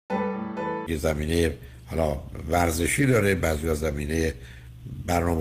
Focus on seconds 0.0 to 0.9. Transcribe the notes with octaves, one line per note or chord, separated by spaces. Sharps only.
G3 A4 B4
A2
E3 A4 B4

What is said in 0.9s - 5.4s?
که زمینه حالا ورزشی داره بعضی از زمینه برنامه